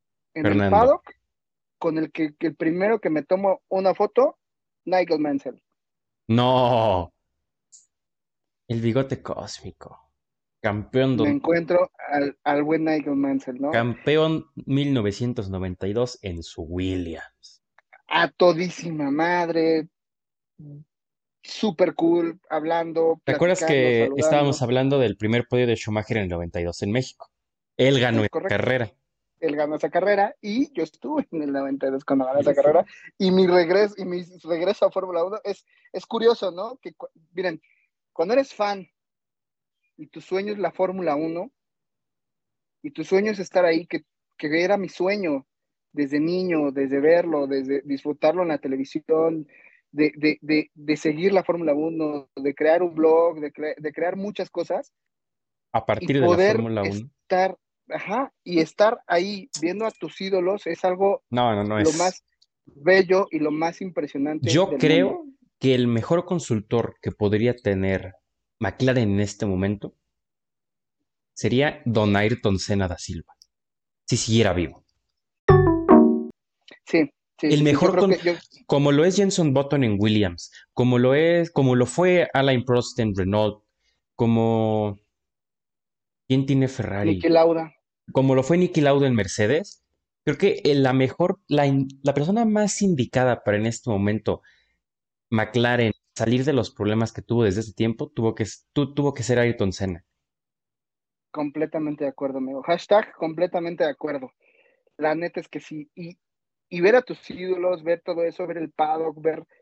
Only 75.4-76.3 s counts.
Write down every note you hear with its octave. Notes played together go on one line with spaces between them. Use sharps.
G1 F#4 G4 A6
E4
G#3 A#3 D#4 F4 F#4